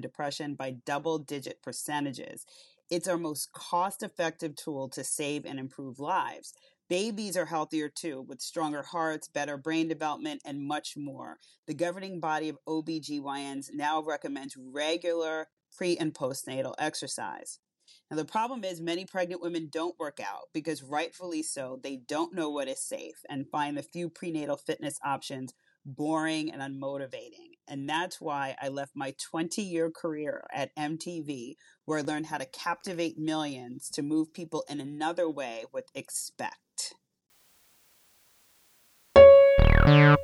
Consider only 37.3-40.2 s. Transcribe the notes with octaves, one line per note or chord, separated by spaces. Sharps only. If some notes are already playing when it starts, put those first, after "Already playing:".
C#5
D#1
D3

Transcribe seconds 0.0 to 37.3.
depression by double digit percentages. It's our most cost effective tool to save and improve lives. Babies are healthier too, with stronger hearts, better brain development, and much more. The governing body of OBGYNs now recommends regular pre and postnatal exercise. Now, the problem is many pregnant women don't work out because, rightfully so, they don't know what is safe and find the few prenatal fitness options boring and unmotivating. And that's why I left my 20 year career at MTV, where I learned how to captivate millions to move people in another way with Expect.